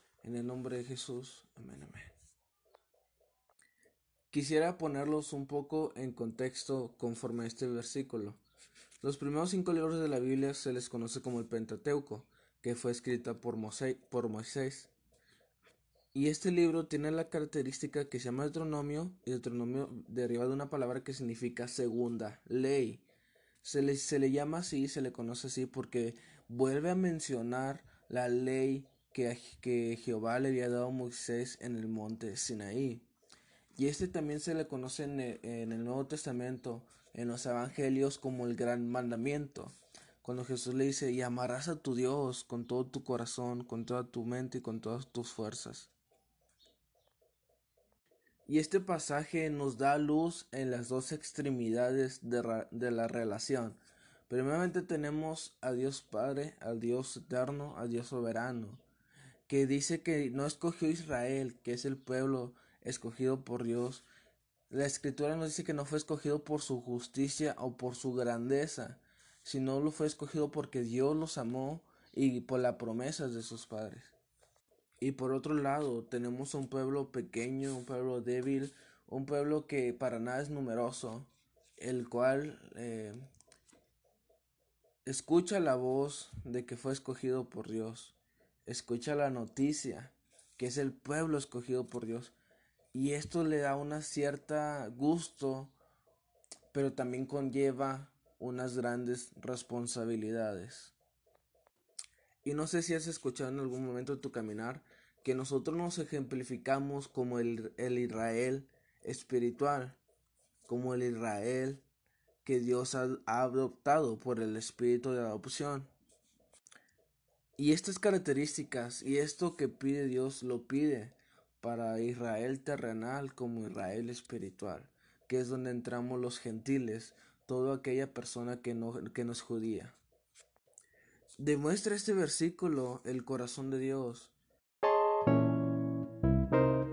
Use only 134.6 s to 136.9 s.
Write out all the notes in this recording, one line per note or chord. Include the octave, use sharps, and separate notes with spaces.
G#4 C#5 D#5 A5 C6
A#2 E3 C#4 E4 C#5
C2 E4
C3 D#4 A#4 C5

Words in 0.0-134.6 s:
En el nombre de Jesús. Amén, amén. Quisiera ponerlos un poco en contexto conforme a este versículo. Los primeros cinco libros de la Biblia se les conoce como el Pentateuco, que fue escrita por, Moisés. Y este libro tiene la característica que se llama Deuteronomio, y Deuteronomio deriva de una palabra que significa segunda ley. Se le, se le llama así, se le conoce así porque vuelve a mencionar la ley que, que Jehová le había dado a Moisés en el monte Sinaí. Y este también se le conoce en el, Nuevo Testamento, en los Evangelios, como el gran mandamiento. Cuando Jesús le dice, y amarás a tu Dios con todo tu corazón, con toda tu mente y con todas tus fuerzas. Y este pasaje nos da luz en las dos extremidades de, de, la relación. Primeramente tenemos a Dios Padre, al Dios eterno, al Dios soberano, que dice que no escogió Israel, que es el pueblo escogido por Dios. La escritura nos dice que no fue escogido por su justicia o por su grandeza, sino lo fue escogido porque Dios los amó y por las promesas de sus padres. Y por otro lado, tenemos un pueblo pequeño, un pueblo débil, un pueblo que para nada es numeroso, el cual eh, escucha la voz de que fue escogido por Dios, escucha la noticia que es el pueblo escogido por Dios, y esto le da una cierta gusto, pero también conlleva unas grandes responsabilidades. Y no sé si has escuchado en algún momento de tu caminar que nosotros nos ejemplificamos como el, el Israel espiritual, como el Israel que Dios ha, ha adoptado por el espíritu de adopción. Y estas características y esto que pide Dios lo pide para Israel terrenal como Israel espiritual, que es donde entramos los gentiles, toda aquella persona que no, que no es judía. Demuestra este versículo el corazón de Dios,